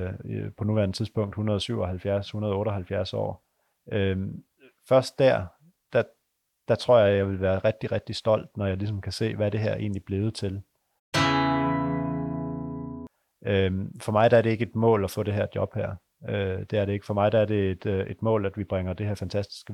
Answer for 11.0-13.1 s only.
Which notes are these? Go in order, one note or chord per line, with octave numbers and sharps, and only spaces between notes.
E2 C#3 E3 E4